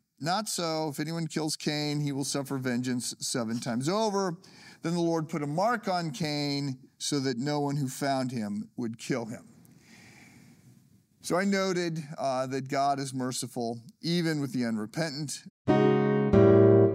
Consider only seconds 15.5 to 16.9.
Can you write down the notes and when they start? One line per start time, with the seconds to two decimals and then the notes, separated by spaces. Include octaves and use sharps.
15.67 C#3 G#3 D#4 F#4
16.33 F#2 A2 G3